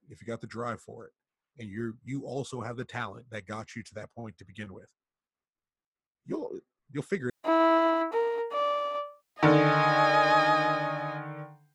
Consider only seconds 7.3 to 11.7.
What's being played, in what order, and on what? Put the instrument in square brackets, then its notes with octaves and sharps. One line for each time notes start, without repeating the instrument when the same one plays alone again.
[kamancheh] E4
A#4
D5
[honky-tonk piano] D3 D#3 [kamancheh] D#5 G#5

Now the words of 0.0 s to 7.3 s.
if you got the drive for it and you're you also have the talent that got you to that point to begin with you'll you'll figure